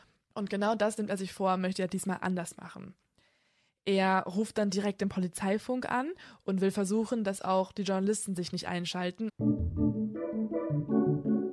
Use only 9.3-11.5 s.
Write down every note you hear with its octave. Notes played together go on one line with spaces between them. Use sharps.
B2 A3 D4
E2
B2 A3 D4
A3
E4 B4 D5
A3
E4 B4 D5
D3
A3 C#4 F#4
D3
A3 C#4 F#4